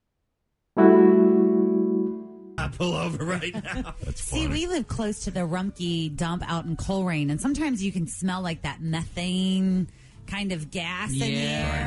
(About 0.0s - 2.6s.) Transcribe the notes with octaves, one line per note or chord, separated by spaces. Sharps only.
G3 A3 E4 F#4